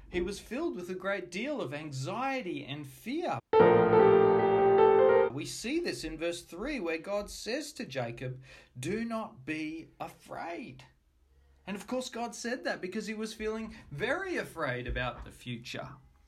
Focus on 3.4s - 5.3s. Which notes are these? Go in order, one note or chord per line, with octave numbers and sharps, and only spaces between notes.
A4
A#1 A2 F3 A#4
A4
G4
G4
G4
A4
C5
A#4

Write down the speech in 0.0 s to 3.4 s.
he was filled with a great deal of anxiety and fear.